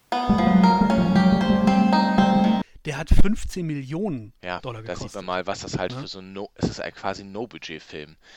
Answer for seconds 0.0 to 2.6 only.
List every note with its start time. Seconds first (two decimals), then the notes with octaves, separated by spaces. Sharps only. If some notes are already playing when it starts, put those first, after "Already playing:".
0.12 B3
0.29 G3 A3
0.38 F3
0.47 F#3 G#3
0.63 A#4
0.81 G3 A3
0.90 C#4
0.98 F3 G3
1.15 F#3 G#3 G4
1.32 G3 A3
1.41 C5
1.50 G3 A3
1.67 G3 A3 C4
1.93 D#4
2.18 G3 A3 C4
2.36 G3 A3
2.44 D#3